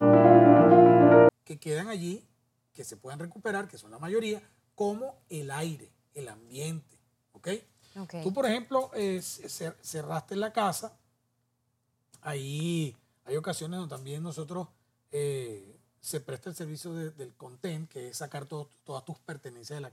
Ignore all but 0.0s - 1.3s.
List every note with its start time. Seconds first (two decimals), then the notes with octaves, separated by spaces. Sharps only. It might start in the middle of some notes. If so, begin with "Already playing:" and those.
Already playing: A#2 G3 D4
0.13 E4
0.24 F4
0.35 E4
0.46 D4
0.56 A#2 F3 E4
0.71 F4
0.86 E4
1.00 D4
1.11 A#4